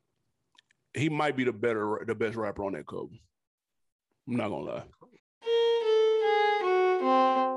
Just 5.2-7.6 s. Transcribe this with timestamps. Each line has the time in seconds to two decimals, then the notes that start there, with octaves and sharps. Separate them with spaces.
5.44 A#4
5.84 A4
6.23 G#4
6.62 F#4
7.02 C4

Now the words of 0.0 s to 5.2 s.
he might be the better the best rapper on that cover. I'm not gonna lie.